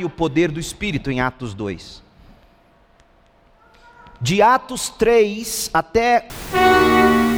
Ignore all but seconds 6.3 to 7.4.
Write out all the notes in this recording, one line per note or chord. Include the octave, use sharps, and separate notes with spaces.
D#2 F#4 G4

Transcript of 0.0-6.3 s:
o poder do Espírito em Atos 2. De Atos 3 até